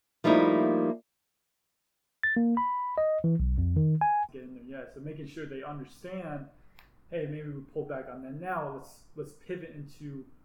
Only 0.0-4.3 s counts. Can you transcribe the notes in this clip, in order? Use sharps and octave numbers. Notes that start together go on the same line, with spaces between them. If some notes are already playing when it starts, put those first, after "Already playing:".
F3 G3 A3 A#3 D#4 E4
A6
A#3
B5
D#5
E3
B1
F2
D#3
G#5